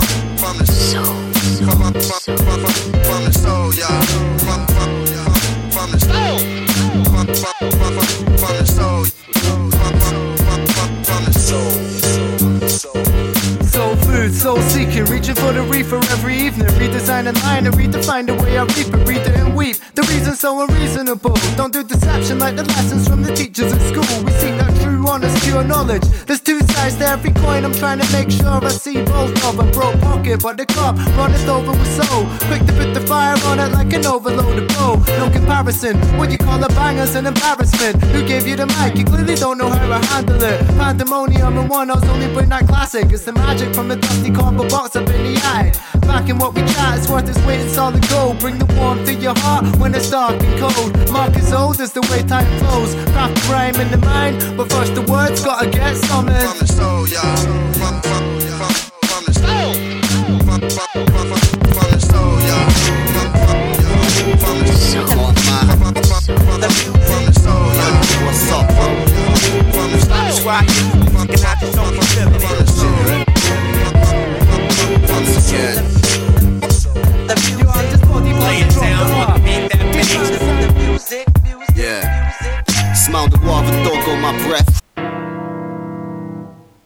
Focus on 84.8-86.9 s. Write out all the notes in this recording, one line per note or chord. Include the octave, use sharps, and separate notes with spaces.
G2 A#2 E3 A#3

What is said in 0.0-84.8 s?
from the soul. From, from, from, from, from the soul, y'all. From, the soul. From soul. Seeking. reaching for the reefer every evening. Redesign a line and redefine the way I reap it, read it and weep. The reason's so unreasonable. Don't do deception like the lessons from the teachers at school. We seek that true, honest, pure knowledge. There's two sides to every coin. I'm trying to make sure I see both of them. Broke pocket, but the cop runneth over with soul. Quick to put the fire on it like an overloaded bow. No comparison. What you call a banger's an embarrassment. Who gave you the mic? You clearly don't know how to handle it. Pandemonium and one, I only bring that classic. It's the magic from the dusty cardboard box up in the eye. Back in what we chat, it's worth its weight in solid gold. Bring the warmth to your heart when it's dark and cold. Mark is old as the way time flows. Craft the rhyme in the mind, but first the words gotta get summoned. From the soul, y'all. From, from, from, from the soul. From, from, from, from, from the soul, y'all. From, from, from the soul. From, from, from, from the Once again, You are just body lay it down on the. Yeah. Smell the guava dog on my breath.